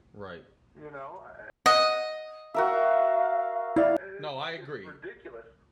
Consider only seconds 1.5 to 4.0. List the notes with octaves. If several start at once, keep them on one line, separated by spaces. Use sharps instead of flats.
D#5 F#5
F#4 A#4 E5 F5
E4 D5 F5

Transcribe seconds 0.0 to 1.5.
Right. You know.